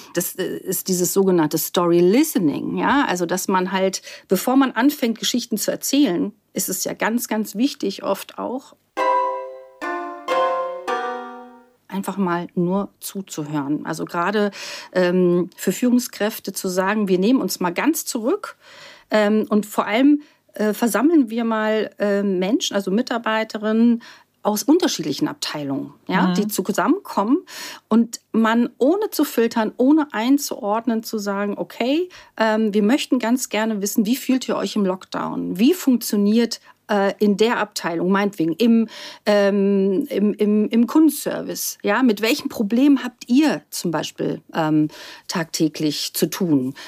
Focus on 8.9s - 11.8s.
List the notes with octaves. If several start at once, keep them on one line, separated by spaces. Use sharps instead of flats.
G4 C5 E5 B5
D4 F4
F#3 C5 F5 C6
B3 G4 A#4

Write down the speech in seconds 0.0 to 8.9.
das äh, ist dieses sogenannte Story Listening, ja, also dass man halt, bevor man anfängt, Geschichten zu erzählen, ist es ja ganz, ganz wichtig oft auch,